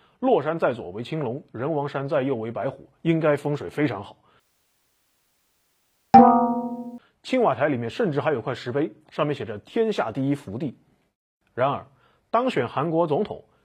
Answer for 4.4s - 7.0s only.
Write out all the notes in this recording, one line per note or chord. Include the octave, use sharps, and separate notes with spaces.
A#3 B3 G5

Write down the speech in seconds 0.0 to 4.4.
洛山在左为青龙，人王山在右为白虎，应该风水非常好。